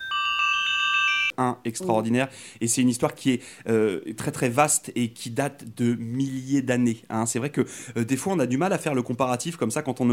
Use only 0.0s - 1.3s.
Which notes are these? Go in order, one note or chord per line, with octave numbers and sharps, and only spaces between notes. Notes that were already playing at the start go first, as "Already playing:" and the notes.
Already playing: G6
D6 F#7
F7
D6 E7
G7
G6 F#7
F7
G6 E7
D7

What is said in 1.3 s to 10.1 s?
un, extraordinaire. Et c'est une histoire qui est euh, très, très vaste et qui date de milliers d'années. hein. C'est vrai que des fois, on a du mal à faire le comparatif comme ça quand on est